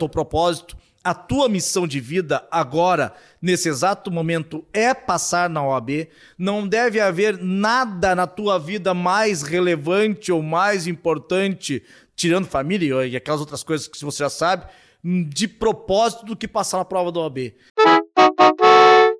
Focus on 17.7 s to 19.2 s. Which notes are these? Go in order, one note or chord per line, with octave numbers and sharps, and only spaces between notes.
A4
E4 G#4
D#4 F#4
D#4 F#4
F#4 A4